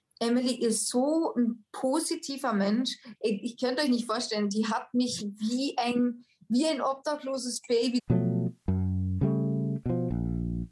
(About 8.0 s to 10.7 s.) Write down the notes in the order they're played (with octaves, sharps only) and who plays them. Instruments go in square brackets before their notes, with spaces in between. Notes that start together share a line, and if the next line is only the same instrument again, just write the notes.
[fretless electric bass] B2 F3 F#3 A3
F#2
C#3 G3 A3
B2 F3
A#1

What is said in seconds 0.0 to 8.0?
Emily ist so ein positiver Mensch. Ich, ich könnt euch nicht vorstellen, die hat mich wie ein, wie ein obdachloses Baby,